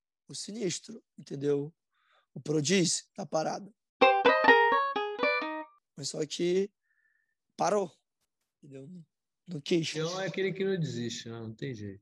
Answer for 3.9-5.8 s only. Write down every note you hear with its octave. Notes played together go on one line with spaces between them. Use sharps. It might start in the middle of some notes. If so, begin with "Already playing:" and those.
G4 C5 C6
B4 C5 D#5 B5
A5
G#4 A#4 A#5
C#5
G#4
B4 D5
D#4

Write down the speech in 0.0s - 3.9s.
o sinistro, entendeu? O prodígio da parada.